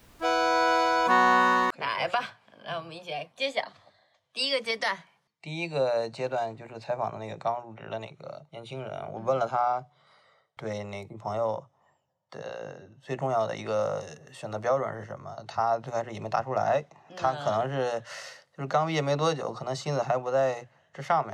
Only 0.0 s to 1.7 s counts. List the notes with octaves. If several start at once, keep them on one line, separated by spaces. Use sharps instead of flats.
E4 B4 F#5
F#3 B3 F#4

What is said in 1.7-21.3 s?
来吧，来我们一起来揭晓。第一个阶段。第一个阶段就是采访的那个刚入职的那个年轻人，我问了他对那女朋友的最重要的一个选择标准是什么，他最开始也没答出来，他可能是就是刚毕业没多久，可能心思还不在这上面。